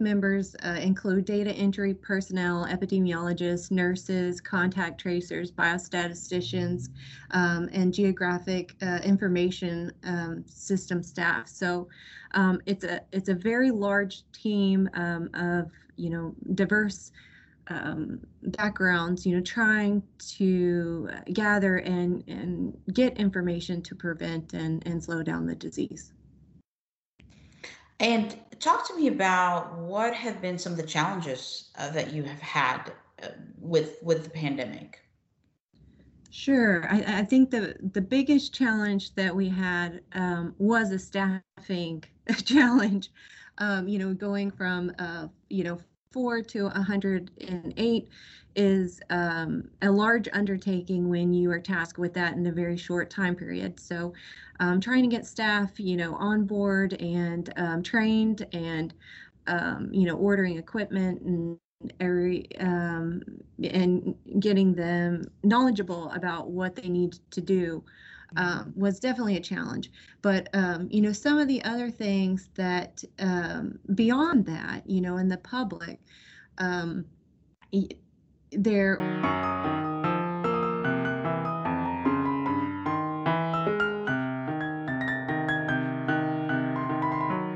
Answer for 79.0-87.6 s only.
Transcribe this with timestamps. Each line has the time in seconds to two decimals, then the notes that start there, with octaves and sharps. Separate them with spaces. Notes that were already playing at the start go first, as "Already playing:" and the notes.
Already playing: D#3 F#3
79.23 F#2 C#6
79.43 D#6
79.63 D#3 D#6
79.84 D#6
80.04 F3 E6
80.44 A#3 E6
80.54 D#6
80.63 E6
80.84 C3 F#6
81.05 F#6
81.25 E3 E6
81.45 D#6
81.65 F2 A5
81.86 A#5
82.05 C#3 C6
82.25 B5
82.46 G2 B5
82.86 D#3 C6
83.26 E3 B5
83.54 E6
83.67 G#3
83.80 F6
84.07 C3 F#6
84.48 D#3
84.61 G#6
84.88 C3 A6
85.01 A#6
85.08 A6
85.28 D#3 A#6
85.49 G#6
85.68 C3 G6
86.08 D#3 F#6
86.49 C3 F#6
86.76 C6
86.89 D#3
87.02 B5
87.12 C6
87.21 B5
87.30 F#3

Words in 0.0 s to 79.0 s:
members uh, include data entry personnel, epidemiologists, nurses, contact tracers, biostatisticians, um, and geographic uh, information um, system staff. So um, it's a it's a very large team um, of you know diverse um, backgrounds, you know, trying to gather and, and get information to prevent and, and slow down the disease. And talk to me about what have been some of the challenges uh, that you have had uh, with with the pandemic. Sure, I, I, think the the biggest challenge that we had um, was a staffing challenge. Um, you know, going from uh, you know four to 108 is um, a large undertaking when you are tasked with that in a very short time period. So, um, trying to get staff, you know, on board and um, trained, and um, you know, ordering equipment and every um, and getting them knowledgeable about what they need to do um, was definitely a challenge. But um, you know, some of the other things that um, beyond that, you know, in the public, um, there